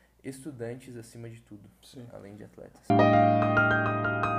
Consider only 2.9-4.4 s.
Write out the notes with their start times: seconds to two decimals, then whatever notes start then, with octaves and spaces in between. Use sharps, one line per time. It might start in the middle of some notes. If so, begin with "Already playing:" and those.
Already playing: A2 G3 D4 F5 G5
2.99 D#5
3.13 F5
3.42 D#6
3.57 F6
3.71 G6
3.86 D#6
4.04 F6
4.23 D#6